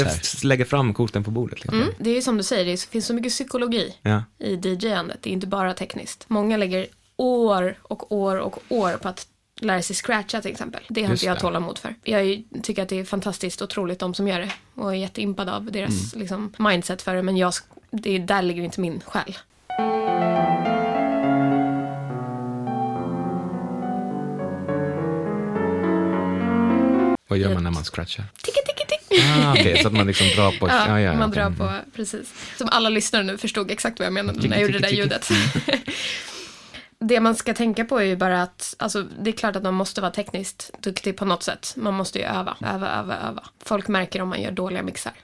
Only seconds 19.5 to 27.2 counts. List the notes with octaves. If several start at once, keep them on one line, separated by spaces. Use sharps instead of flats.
F#5
A3 G5
G5
F3 F#5
E5
E2 G5
A3 F5
C#4 E5
E5
C#3 F5
C#3 F#5
C#3
B2
B2
A3 G5
F2
F#3
B3
G3 F#5
D3
F#2 C#5
D3 C#5
E3 A#4
G#3 G#4
F#2 A4
F#2 E4
F#2
A#3
C4 E4
F#4
F4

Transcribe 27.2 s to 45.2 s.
Vad gör man när man scratchar? Ticka, ticka, tick. Ah, Okej, så att man liksom drar på... Ja, ja, ja, man okej. drar på, precis. Som alla lyssnare nu förstod exakt vad jag menade när jag gjorde det där ljudet. Det man ska tänka på är ju bara att, alltså det är klart att man måste vara tekniskt duktig på något sätt. Man måste ju öva, öva, öva, öva. Folk märker om man gör dåliga mixar.